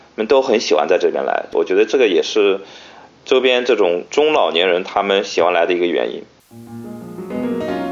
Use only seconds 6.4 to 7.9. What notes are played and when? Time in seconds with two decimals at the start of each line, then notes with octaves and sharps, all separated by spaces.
6.51 A#2
6.67 A#2
6.84 G#3
7.01 F3
7.18 F#3
7.30 B2 G#3 B3
7.43 A#3
7.51 F#3
7.60 D#4
7.68 F#3 C#4 F4